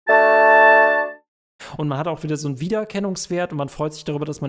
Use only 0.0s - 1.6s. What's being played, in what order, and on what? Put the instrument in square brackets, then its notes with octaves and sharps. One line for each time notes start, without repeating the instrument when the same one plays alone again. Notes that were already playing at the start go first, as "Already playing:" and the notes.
[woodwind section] A3 D4 F#4 A5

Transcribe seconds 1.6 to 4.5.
Und man hat auch wieder so einen Wiedererkennungswert und man freut sich darüber, dass man